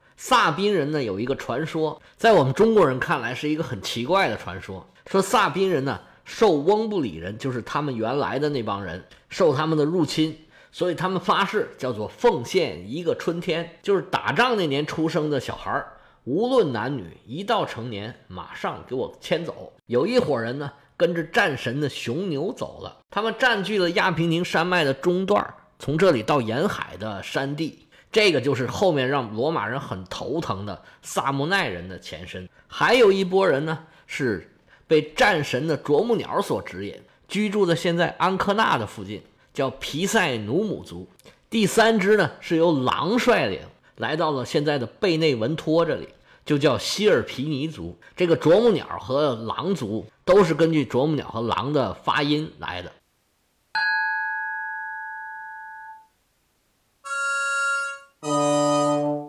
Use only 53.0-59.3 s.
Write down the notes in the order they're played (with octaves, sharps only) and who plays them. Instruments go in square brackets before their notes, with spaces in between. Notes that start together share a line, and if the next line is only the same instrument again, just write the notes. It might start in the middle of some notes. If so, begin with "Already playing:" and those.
[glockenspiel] A5 F#6 G#6
[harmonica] C#5 F6
[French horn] D3 [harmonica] D#5 B5 D#6